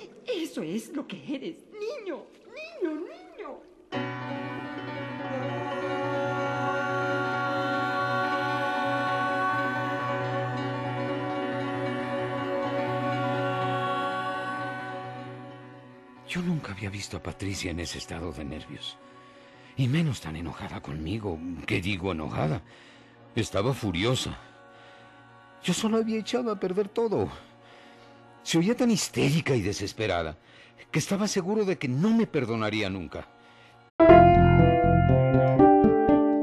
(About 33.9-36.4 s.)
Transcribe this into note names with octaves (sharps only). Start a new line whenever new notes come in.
E4
F1 F4
F1
E3
F1
C3
C3
D4 G4
A3
D4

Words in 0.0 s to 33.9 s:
Eso es lo que eres. Niño, niño, niño. Había visto a Patricia en ese estado de nervios. Y menos tan enojada conmigo. ¿Qué digo enojada? Estaba furiosa. Yo solo había echado a perder todo. Se oía tan histérica y desesperada que estaba seguro de que no me perdonaría nunca.